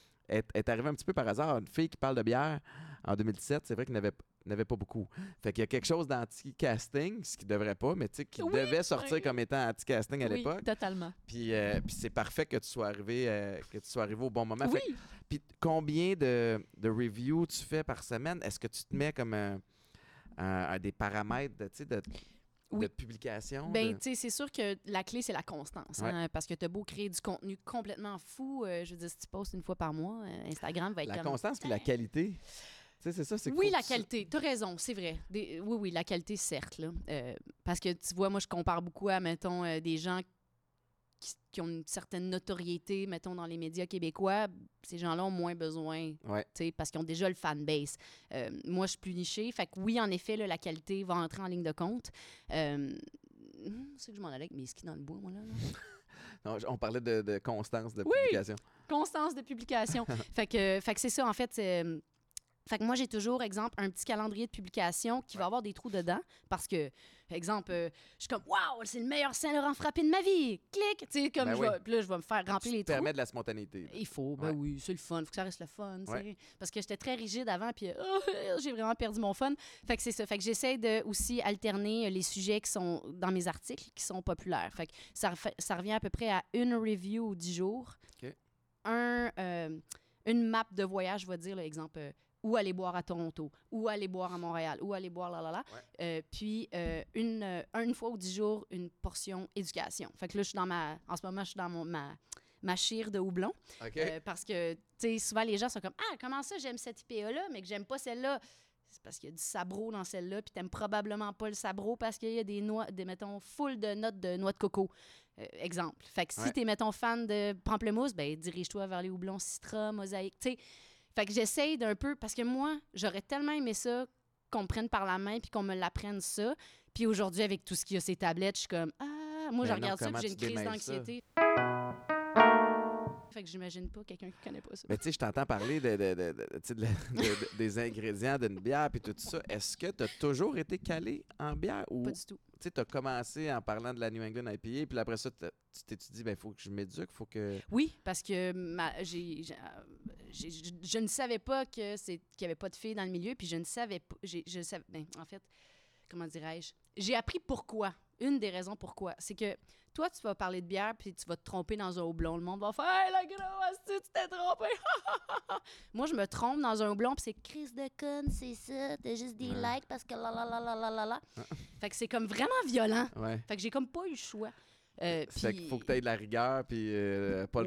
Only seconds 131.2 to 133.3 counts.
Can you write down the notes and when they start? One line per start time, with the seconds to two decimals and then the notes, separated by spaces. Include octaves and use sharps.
131.37 E4 G#4
131.57 B2 B4
132.09 D#4
132.36 A3 A#3 D#4 F#4 A#4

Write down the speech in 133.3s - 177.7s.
Fait que j'imagine pas quelqu'un qui connaît pas ça. Mais tu sais, je t'entends parler de, de- de- tu des ingrédients d'une bière puis tout ça. Est-ce que tu as toujours été calé en bière ou Pas tu du tout. sais, tu as commencé en parlant de la New England IPA puis après ça, tu t'es dit, ben, il faut que je m'éduque, faut que. Oui, parce que ma, j'ai, j'ai- euh, je, je ne savais pas que qu'il n'y avait pas de filles dans le milieu, puis je ne savais pas. j'ai- Je savais, ben, en fait, comment dirais-je? J'ai appris pourquoi. Une des raisons pourquoi. C'est que toi, tu vas parler de bière, puis tu vas te tromper dans un houblon. Le monde va faire Hey, la grosse, tu t'es trompé! Moi, je me trompe dans un houblon, puis c'est crise de conne, c'est ça. T'as juste des Ouais. likes parce que la la la la la la la. fait que c'est comme vraiment violent. Ouais. Fait que j'ai comme pas eu le choix. Euh, Fait puis- qu'il faut que tu aies de la rigueur puis euh, pas le